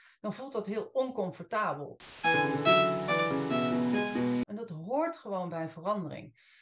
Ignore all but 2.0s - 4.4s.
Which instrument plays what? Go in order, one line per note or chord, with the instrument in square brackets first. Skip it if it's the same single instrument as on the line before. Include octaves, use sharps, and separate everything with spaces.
[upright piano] E3 [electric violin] G#5
[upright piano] D3
C#3
D3
[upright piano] F#3 [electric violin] E5
[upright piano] E3 [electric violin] D5
[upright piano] C#3
[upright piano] B2 [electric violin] E5
[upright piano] B2
[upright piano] G#3 [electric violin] G#5
[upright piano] B2